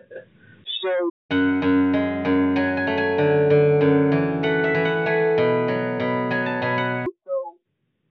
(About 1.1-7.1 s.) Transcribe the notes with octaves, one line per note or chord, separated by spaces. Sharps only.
F#2 F#5
F#2
G#3
F#2
F#3 G#5
G#5
A3
G#5
D3
D3
F#2
E3
A3 F#5
E5
E3
F#5
A3 G#5
B2
F#3
B2
F#3 G#5
A5
B2 G#5
F#5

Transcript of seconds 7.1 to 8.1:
so